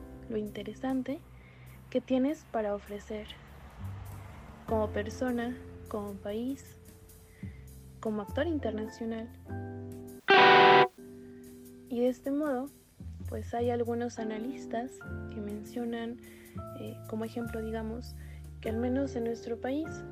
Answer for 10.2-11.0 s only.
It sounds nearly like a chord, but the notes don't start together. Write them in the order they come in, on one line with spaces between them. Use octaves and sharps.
G4 F#4 B4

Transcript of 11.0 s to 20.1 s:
Y de este modo, pues hay algunos analistas que mencionan, eh, como ejemplo, digamos, que al menos en nuestro país,